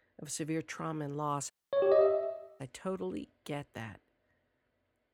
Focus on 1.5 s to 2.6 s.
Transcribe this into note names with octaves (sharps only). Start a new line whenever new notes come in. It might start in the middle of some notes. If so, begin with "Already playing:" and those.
C#5
G4
D#5
E5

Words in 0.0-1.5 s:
of severe trauma and loss.